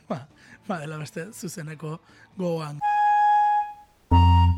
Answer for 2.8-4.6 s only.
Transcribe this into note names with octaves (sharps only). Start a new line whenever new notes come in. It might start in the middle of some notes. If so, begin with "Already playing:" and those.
G#5
F2 A#5